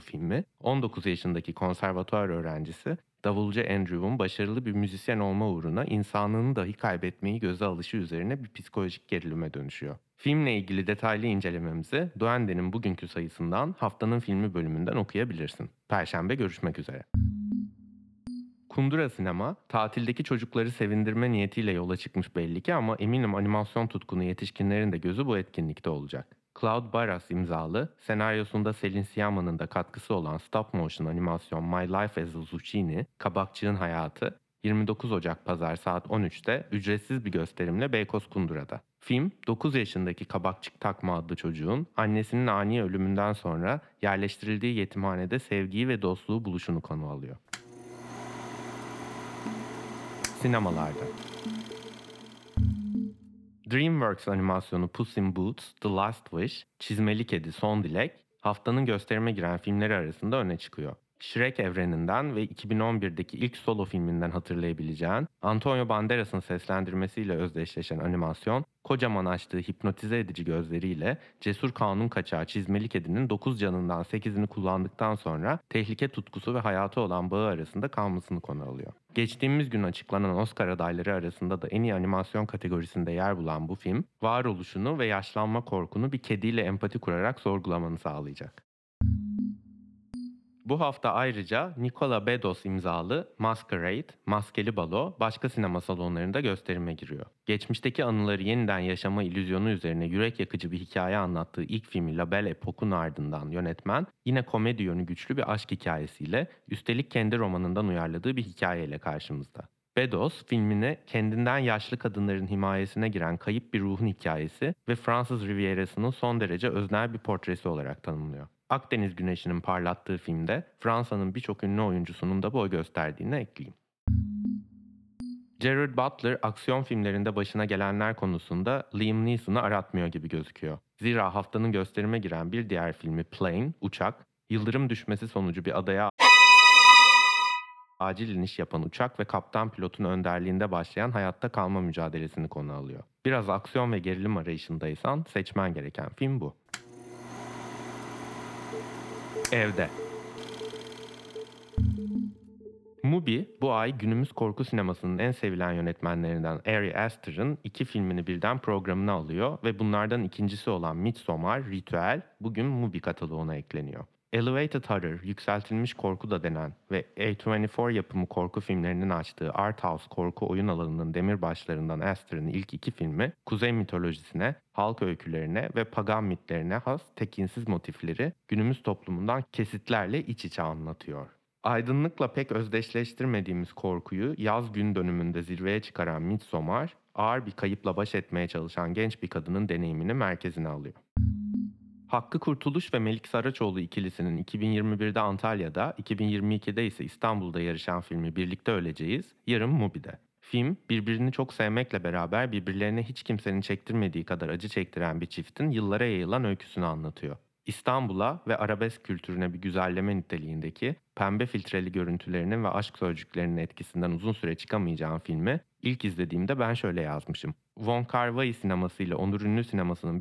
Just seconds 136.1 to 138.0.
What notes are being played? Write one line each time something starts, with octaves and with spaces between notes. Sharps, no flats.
B5 D#6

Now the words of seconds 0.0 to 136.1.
filmi 19 yaşındaki konservatuar öğrencisi davulcu Andrew'un başarılı bir müzisyen olma uğruna insanlığını dahi kaybetmeyi göze alışı üzerine bir psikolojik gerilime dönüşüyor. Filmle ilgili detaylı incelememizi Duende'nin bugünkü sayısından haftanın filmi bölümünden okuyabilirsin. Perşembe görüşmek üzere. Kundura Sinema, tatildeki çocukları sevindirme niyetiyle yola çıkmış belli ki ama eminim animasyon tutkunu yetişkinlerin de gözü bu etkinlikte olacak. Cloud Barras imzalı, senaryosunda Selin Siama'nın da katkısı olan stop motion animasyon My Life as a Zucchini, Kabakçığın Hayatı, 29 Ocak Pazar saat 13'te ücretsiz bir gösterimle Beykoz Kundura'da. Film, 9 yaşındaki Kabakçık Takma adlı çocuğun annesinin ani ölümünden sonra yerleştirildiği yetimhanede sevgiyi ve dostluğu buluşunu konu alıyor. Sinemalarda DreamWorks animasyonu Puss in Boots, The Last Wish, Çizmeli Kedi, Son Dilek, haftanın gösterime giren filmleri arasında öne çıkıyor. Shrek evreninden ve 2011'deki ilk solo filminden hatırlayabileceğin Antonio Banderas'ın seslendirmesiyle özdeşleşen animasyon, kocaman açtığı hipnotize edici gözleriyle cesur kanun kaçağı çizmeli kedinin 9 canından 8'ini kullandıktan sonra tehlike tutkusu ve hayatı olan bağı arasında kalmasını konu alıyor. Geçtiğimiz gün açıklanan Oscar adayları arasında da en iyi animasyon kategorisinde yer bulan bu film, varoluşunu ve yaşlanma korkunu bir kediyle empati kurarak sorgulamanı sağlayacak. Bu hafta ayrıca Nicola Bedos imzalı Masquerade, Maskeli Balo başka sinema salonlarında gösterime giriyor. Geçmişteki anıları yeniden yaşama illüzyonu üzerine yürek yakıcı bir hikaye anlattığı ilk filmi La Belle Époque'un ardından yönetmen yine komedi yönü güçlü bir aşk hikayesiyle üstelik kendi romanından uyarladığı bir hikayeyle karşımızda. Bedos filmini kendinden yaşlı kadınların himayesine giren kayıp bir ruhun hikayesi ve Fransız Riviera'sının son derece öznel bir portresi olarak tanımlıyor. Akdeniz Güneşi'nin parlattığı filmde Fransa'nın birçok ünlü oyuncusunun da boy gösterdiğini ekleyeyim. Gerard Butler aksiyon filmlerinde başına gelenler konusunda Liam Neeson'ı aratmıyor gibi gözüküyor. Zira haftanın gösterime giren bir diğer filmi Plane, Uçak, yıldırım düşmesi sonucu bir adaya